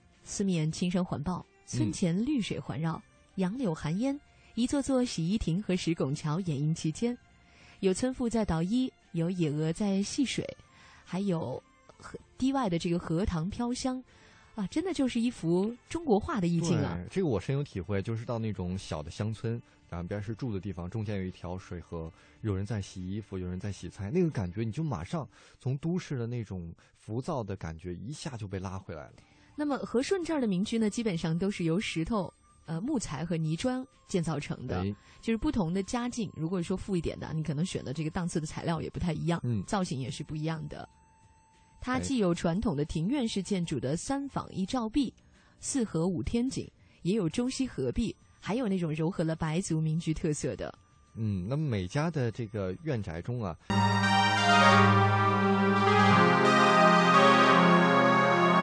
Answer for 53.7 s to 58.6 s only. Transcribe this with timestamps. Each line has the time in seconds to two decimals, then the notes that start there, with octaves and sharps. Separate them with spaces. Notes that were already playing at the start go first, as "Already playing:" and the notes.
Already playing: G#2 G3 A#5
54.03 G5
54.37 F5
54.49 D#5
54.61 C#5
54.72 G#2 G3 G4
55.76 G4
55.87 G#4
55.99 G4
56.10 C3 F3 G#3
56.45 D#5
57.14 C#5
57.49 C3 F3 G#3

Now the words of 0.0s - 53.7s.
四面青山环抱，村前绿水环绕，杨柳含烟，一座座洗衣亭和石拱桥掩映其间。有村妇在捣衣，有野鹅在戏水，还有河堤外的这个荷塘飘香。啊，真的就是一幅中国画的意境啊！这个我深有体会，就是到那种小的乡村，两边是住的地方，中间有一条水河，有人在洗衣服，有人在洗菜，那个感觉你就马上从都市的那种浮躁的感觉一下就被拉回来了。那么和顺这儿的民居呢，基本上都是由石头、呃木材和泥砖建造成的，就是不同的家境，如果说富一点的，你可能选的这个档次的材料也不太一样，嗯，造型也是不一样的。它既有传统的庭院式建筑的三坊一照壁、四合五天井，也有中西合璧，还有那种糅合了白族民居特色的。嗯，那么每家的这个院宅中啊，